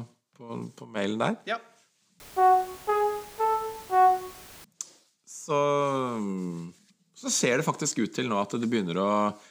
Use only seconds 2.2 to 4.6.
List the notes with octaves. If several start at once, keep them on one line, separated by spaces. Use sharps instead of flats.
F#4
G#4
A4
F#4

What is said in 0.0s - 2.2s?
på, på mailen der ja.